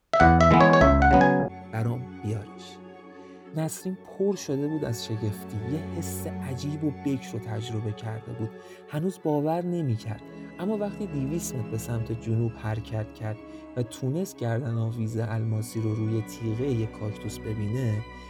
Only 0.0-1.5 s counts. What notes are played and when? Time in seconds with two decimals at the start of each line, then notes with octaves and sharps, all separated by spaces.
0.13 E5
0.20 E2 F#5
0.41 E5
0.51 E3 G#3 B3
0.61 C#5
0.73 C#5
0.81 C#2 E5
1.02 F#5
1.11 C#3 F#3 B3
1.21 G#5